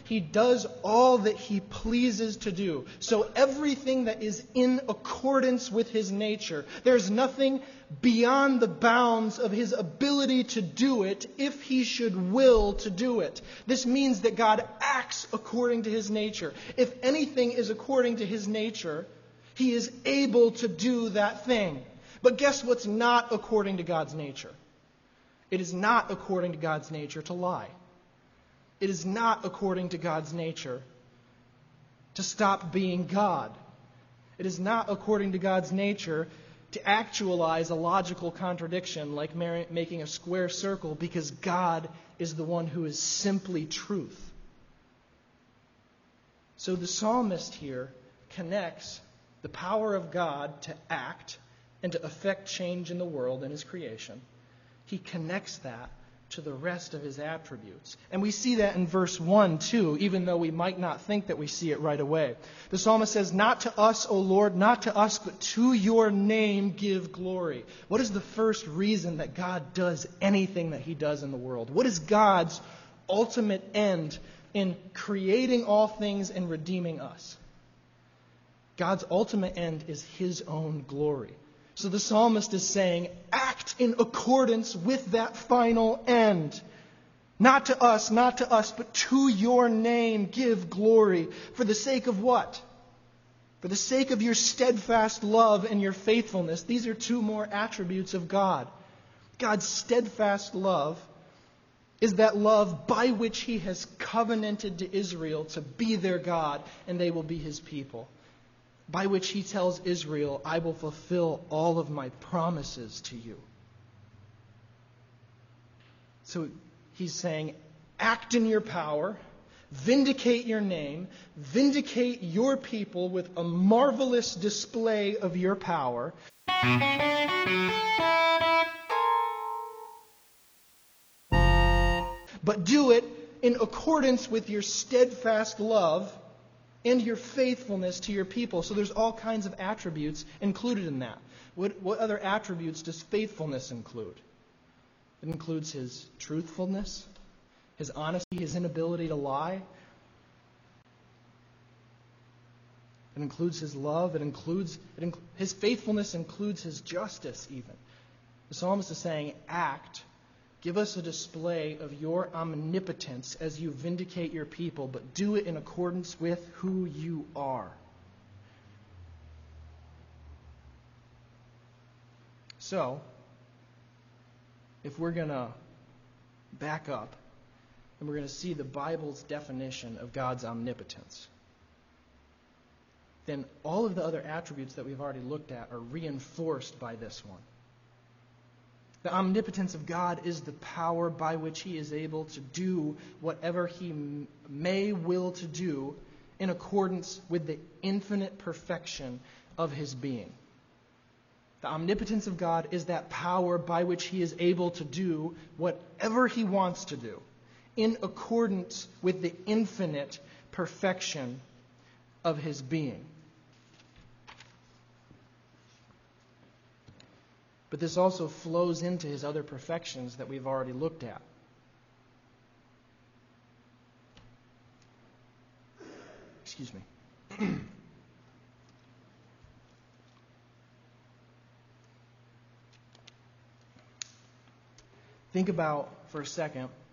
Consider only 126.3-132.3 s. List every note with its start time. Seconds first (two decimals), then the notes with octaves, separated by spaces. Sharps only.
126.49 F#4
126.63 B2
126.81 C#4
126.99 D4
127.28 F#4
127.47 F#3
127.68 A4
128.00 E4
128.41 E4
128.90 A4 A#4 G#5 C6
131.32 F#1 F3 A#5